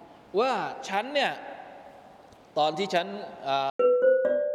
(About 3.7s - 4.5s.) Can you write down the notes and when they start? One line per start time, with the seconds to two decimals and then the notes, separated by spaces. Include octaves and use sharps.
3.79 B4
4.02 C5
4.25 D5